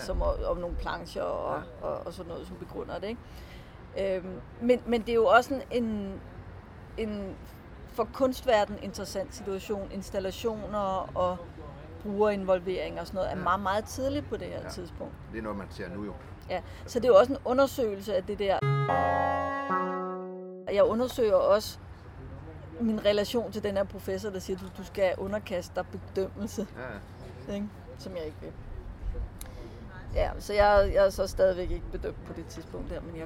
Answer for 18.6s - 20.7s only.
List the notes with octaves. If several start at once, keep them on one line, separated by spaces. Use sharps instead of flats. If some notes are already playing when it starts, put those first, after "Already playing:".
C#3 G#4
F2 C#4 C5 G#5
F#3